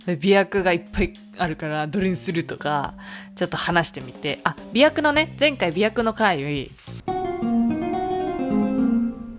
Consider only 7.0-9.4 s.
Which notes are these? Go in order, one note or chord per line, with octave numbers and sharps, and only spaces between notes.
F#4
F4
A#3
D#4
F4
F#4
F#4
D#4
F4
C4
G#3
C4
A#3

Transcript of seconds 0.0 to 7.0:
美薬がいっぱいあるからどれにするとか、ちょっと話してみて、あ、美薬のね、前回美薬の回、